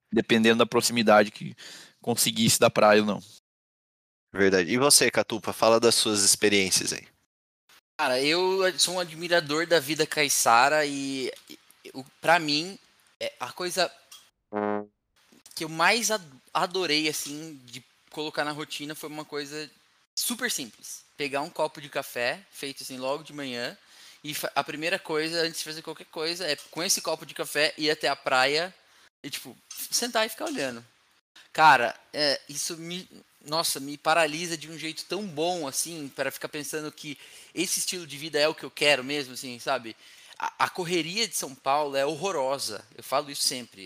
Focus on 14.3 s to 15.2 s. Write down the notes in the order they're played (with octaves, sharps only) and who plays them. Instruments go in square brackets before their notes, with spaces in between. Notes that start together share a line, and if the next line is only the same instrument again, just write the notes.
[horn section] G#2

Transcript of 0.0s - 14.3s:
Dependendo da proximidade que conseguisse da praia ou não. Verdade. E você, Catupa, fala das suas experiências aí. Cara, eu sou um admirador da vida caiçara e, para mim, é a coisa